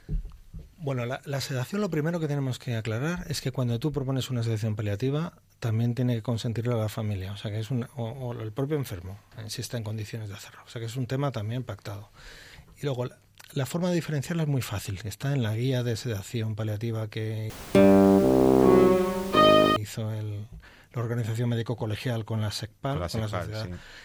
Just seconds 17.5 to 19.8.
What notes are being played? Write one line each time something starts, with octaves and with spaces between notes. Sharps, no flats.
G2 G3
C2
F#3
G#1 D#5